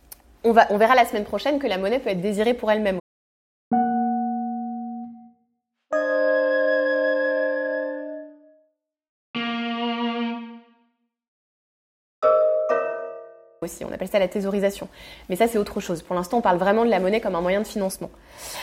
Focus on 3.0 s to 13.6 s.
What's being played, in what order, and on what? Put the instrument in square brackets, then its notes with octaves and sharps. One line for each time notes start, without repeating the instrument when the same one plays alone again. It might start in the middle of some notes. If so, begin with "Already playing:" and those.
[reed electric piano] A#3 F#5
[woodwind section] D4 [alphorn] C5 [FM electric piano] D#5 [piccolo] G#6
[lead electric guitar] A#3
[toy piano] G#4 A#4 C5 D#5 D#6 E6
F4 A#4 C#5 E5 A#5 D6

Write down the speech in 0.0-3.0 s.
On, va, on verra la semaine prochaine que la monnaie peut être désirée pour elle-même